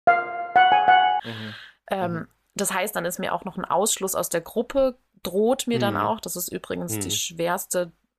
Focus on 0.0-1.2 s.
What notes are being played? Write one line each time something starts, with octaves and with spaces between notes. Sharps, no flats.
F5
F#5
G#5
F#5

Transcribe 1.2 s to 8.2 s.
Mhm. Ähm, mhm. Das heißt, dann ist mir auch noch ein Ausschluss aus der Gruppe, droht mir dann mhm. auch. Das ist übrigens die mhm. schwerste